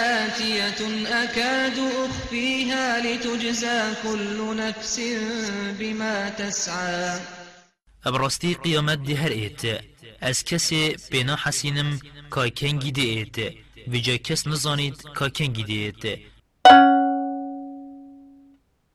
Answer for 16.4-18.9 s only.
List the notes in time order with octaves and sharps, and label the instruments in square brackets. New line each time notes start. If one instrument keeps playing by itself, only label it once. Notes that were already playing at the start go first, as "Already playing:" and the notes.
[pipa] C#4 F#5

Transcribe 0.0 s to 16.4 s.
آتية أكاد أخفيها لتجزى كل نفس بما تسعى. ابراستی قیامت ده هر ایت أز کسی بنا حسینم که کنگی ده ایت و جا کس نزانید که کنگی ده ایت